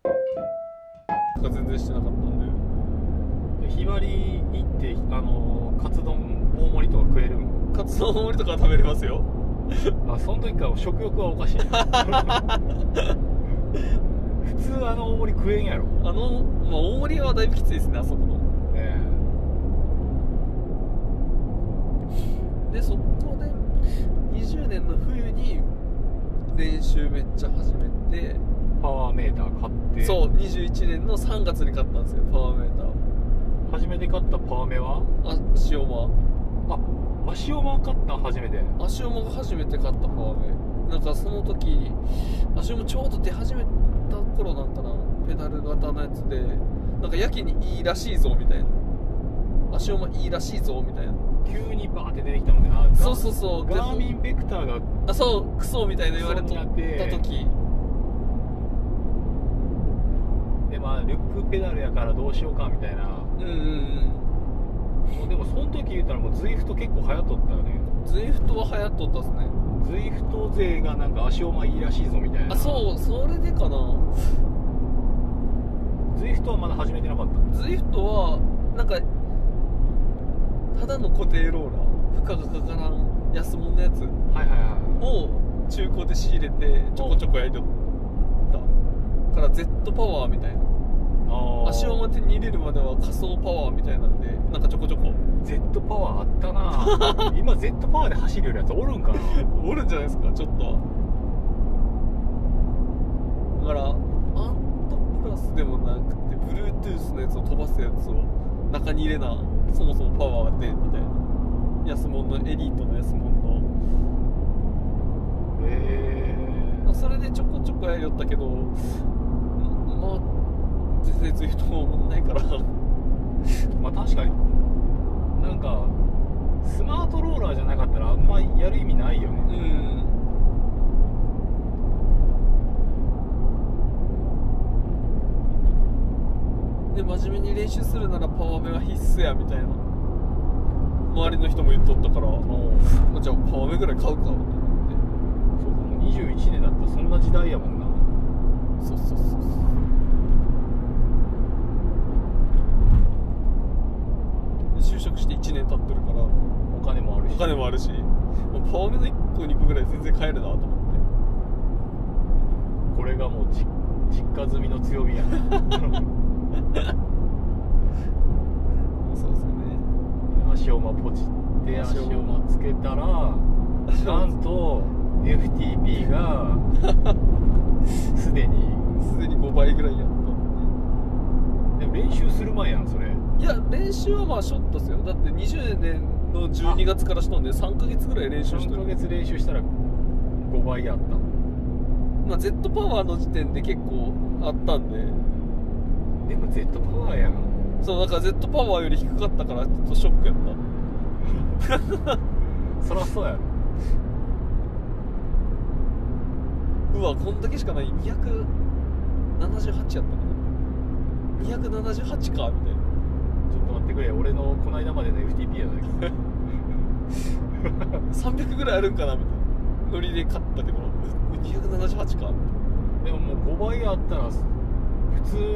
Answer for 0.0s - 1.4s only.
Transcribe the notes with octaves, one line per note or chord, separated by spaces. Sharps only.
C5
E5
G#5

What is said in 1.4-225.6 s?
とか全然してなかったんで。ひばり行ってあのカツ丼大盛りとか食えるんカツ丼大盛りとかは食べれますよあその時から食欲はおかしい普通あの大盛り食えんやろ。あの、まあ、大盛りはだいぶきついですねあそこの。ねでそこで 20年の冬に 練習めっちゃ始めてパワーメーター買って。そう21年の3月に買ったんですよパワーメーター 初めて買ったパワメは？あ塩間あ足を回買ったん初めて。足尾が初めて買ったパワーメなんかその時足尾ちょうど出始めた頃なんかな。ペダル型のやつで。なんかやけにいいらしいぞみたいな。足尾いいらしいぞみたいな。急にバーって出てきたのであそうそうそう。ガーミンベクターがあそうクソみたいな言われとった時。でまあルックペダルやからどうしようかみたいな。うんうんうんでもその時言ったらもうズイフト結構流行っとったよね。ズイフトは流行っとったっすね。Zwift 勢がなんか足をいいらしいぞみたいな。あそうそれでかな。Zwift はまだ始めてなかった。Zwift は なんかただの固定ローラー。負荷がかからん安物のやつ。はいはいはいを中古で仕入れてちょこちょこやりとった。から Z パワーみたいな 足を手に入れるまでは仮想パワーみたいなんでなんかちょこちょこ。Z パワーあったな。今 Z パワーで走るよるやつおるんかな。おるんじゃないですかちょっと。はだからアン トプラスでもなくて Bluetooth のやつを飛ばすやつを 中に入れなそもそもパワーでみたいな。安物のエリートの安物の。へまあそれでちょこちょこやりよったけどんまあ 全然 Zwift も思んないから。えまあ確かに。なんかスマートローラーじゃなかったらあんまやる意味ないようねん。で真面目に練習するならパワーメが必須やみたいな。周りの人も言っとったから、まあじゃあパワーメぐらい買うかと思 そうかもう21年だったらそんな時代やもんな。ってそうそうそうそう で就職して1年経ってるからお金もあるし。お金もあるしもうパワーメの1個2個ぐらい全然買えるなと思って。これがもうじ実家済みの強みやな。そうですよね。足をまポチって足足ををまつけたらなんと FTP が すでに。すでに5倍ぐらいやった でも練習する前やんそれいや練習はまあショットっすよ。だって20年の12月からしたんで3ヶ月ぐらい練習して3るヶ月練習したら5倍やった。まあ Z パワーの時点で結構 あったんで。でも Z パワーやん そうだから Z パワーより低かったからちょっとショックやった。そりゃそうやろ。うわこんだけしかない。278やったかな。278かみたいな ちょっと待ってくれ俺のこの間までの FTP やだけ 300ぐらいあるんかなみたいな。ノリで買ったけど。う 278か。でももう5倍あったら普 通